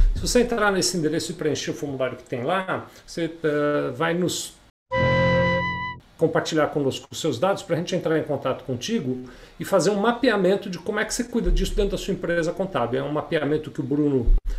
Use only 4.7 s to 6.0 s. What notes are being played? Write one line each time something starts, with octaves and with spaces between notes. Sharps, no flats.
F1 A#1 C5 B5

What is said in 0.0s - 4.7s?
Se você entrar nesse endereço e preencher o formulário que tem lá, você uh, vai nos